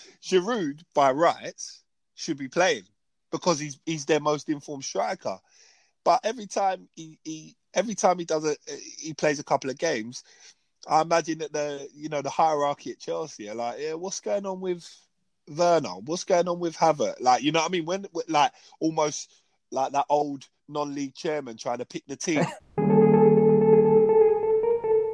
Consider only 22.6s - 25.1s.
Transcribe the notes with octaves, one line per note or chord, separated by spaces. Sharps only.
D#3 G3 A#3 C#4 G#4
A4
G#4
A4
G#4
A4
G#4
A4
G#4
A4
G#4
A4
G#4
A4
A#4
A4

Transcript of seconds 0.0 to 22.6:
Giroud, by rights, should be playing because he's he's their most informed striker. But every time he, he every time he does a he plays a couple of games, I imagine that the you know the hierarchy at Chelsea are like, yeah, what's going on with Werner? What's going on with Havertz? Like, you know what I mean? When like almost like that old non-league chairman trying to pick the team.